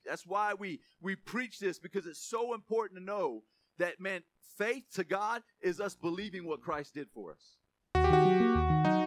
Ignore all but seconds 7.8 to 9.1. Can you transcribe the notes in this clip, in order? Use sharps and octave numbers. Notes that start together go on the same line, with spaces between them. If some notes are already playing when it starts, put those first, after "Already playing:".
D#2 F#4
G4
D#3 F#4
F#3
A#3
D#2
D#3
F#3 D#4